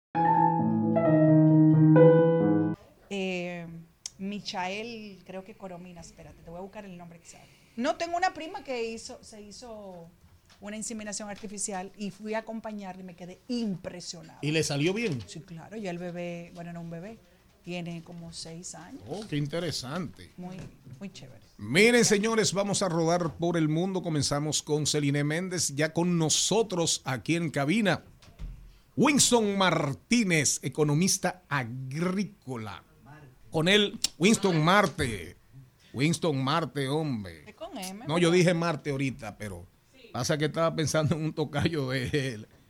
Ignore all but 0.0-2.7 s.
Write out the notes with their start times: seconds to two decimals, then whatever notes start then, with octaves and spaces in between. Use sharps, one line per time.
0.15 E3 G#5
0.25 A5
0.34 E3 G#5
0.59 A2
0.82 E3
0.96 E5
1.05 D#3 D#5
1.28 D#3
1.50 D#3
1.73 D#3
1.96 E3 B4
2.19 E3
2.40 G#2